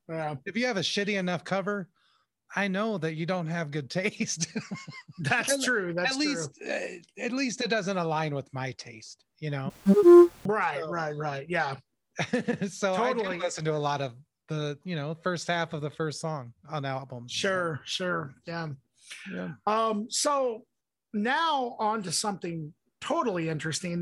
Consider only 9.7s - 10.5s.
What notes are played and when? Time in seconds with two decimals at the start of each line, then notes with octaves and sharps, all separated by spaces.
9.86 G3
9.95 G#4
10.04 F4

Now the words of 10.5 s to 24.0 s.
Right, So- right, right. Yeah. so I Totally. do listen to a lot of the, you know, first half of the first song on albums. Sure, sure. Yeah. Yeah. Um, so now on to something totally interesting.